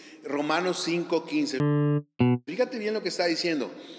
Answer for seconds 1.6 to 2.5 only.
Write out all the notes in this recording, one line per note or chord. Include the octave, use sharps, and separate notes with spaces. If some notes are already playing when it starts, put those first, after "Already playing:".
Already playing: D3
B2